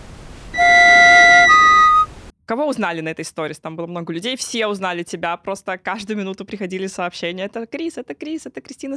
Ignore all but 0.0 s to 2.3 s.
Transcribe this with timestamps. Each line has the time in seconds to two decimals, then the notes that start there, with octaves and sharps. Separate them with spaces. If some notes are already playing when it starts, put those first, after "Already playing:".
0.58 F5 B6
1.49 D#6